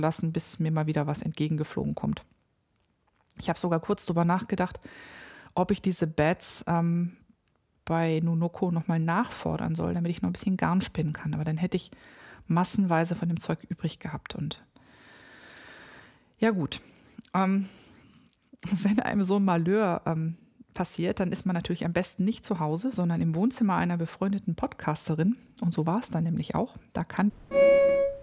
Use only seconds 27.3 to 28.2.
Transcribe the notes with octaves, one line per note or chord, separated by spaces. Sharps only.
C#5